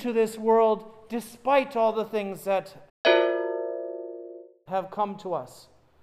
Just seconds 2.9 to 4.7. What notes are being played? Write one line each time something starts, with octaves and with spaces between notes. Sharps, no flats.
F4 F#4 A#4 C5 D5 E5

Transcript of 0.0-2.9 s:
to this world despite all the things that